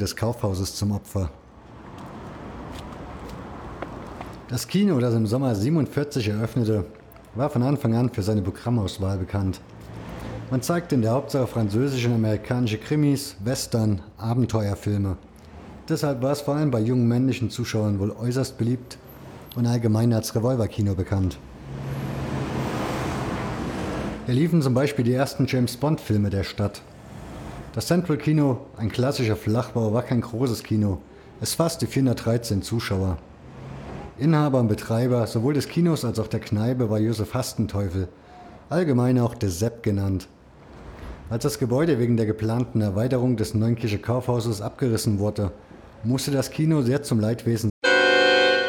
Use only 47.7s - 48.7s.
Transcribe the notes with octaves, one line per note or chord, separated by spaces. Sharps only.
G2 B2 C#4 F#4 B4 C5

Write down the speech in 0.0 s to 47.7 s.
des Kaufhauses zum Opfer. Das Kino, das im Sommer 47 eröffnete, war von Anfang an für seine Programmauswahl bekannt. Man zeigt in der Hauptsache französische und amerikanische Krimis, Western, Abenteuerfilme. Deshalb war es vor allem bei jungen männlichen Zuschauern wohl äußerst beliebt und allgemein als Revolverkino bekannt. Hier liefen zum Beispiel die ersten James Bond-Filme der Stadt. Das Central Kino, ein klassischer Flachbau, war kein großes Kino. Es fasste 413 Zuschauer. Inhaber und Betreiber sowohl des Kinos als auch der Kneipe war Josef Hastenteufel, allgemein auch der Sepp genannt. Als das Gebäude wegen der geplanten Erweiterung des Neunkircher Kaufhauses abgerissen wurde, musste das Kino sehr zum Leidwesen